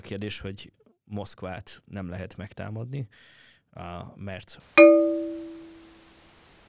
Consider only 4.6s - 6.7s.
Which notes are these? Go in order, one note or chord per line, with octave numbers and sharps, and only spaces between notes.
E4 D5